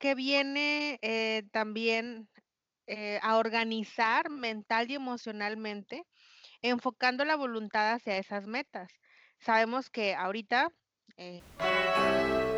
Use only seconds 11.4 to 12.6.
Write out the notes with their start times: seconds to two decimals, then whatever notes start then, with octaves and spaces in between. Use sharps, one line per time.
11.60 F2 G3 F#4 C#5 E5
11.95 C2 A3 G#5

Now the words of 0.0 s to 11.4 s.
que viene eh, también eh, a organizar mental y emocionalmente, enfocando la voluntad hacia esas metas. Sabemos que ahorita